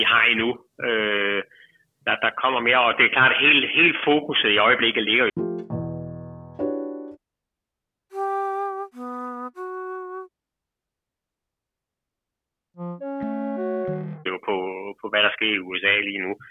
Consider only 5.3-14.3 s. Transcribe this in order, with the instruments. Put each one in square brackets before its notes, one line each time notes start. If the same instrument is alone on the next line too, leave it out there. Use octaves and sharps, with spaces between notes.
[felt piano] F3 A3 F4 G4
E2 B2
D4 E4 F#4 G4 B4 C#5
[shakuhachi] G4
B3
F#4
[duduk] F3
[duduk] C#4 [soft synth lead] C#5
[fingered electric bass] A3
[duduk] F#4
[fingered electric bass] D#3 G3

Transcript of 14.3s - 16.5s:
jo på, på hvad der sker i USA lige nu.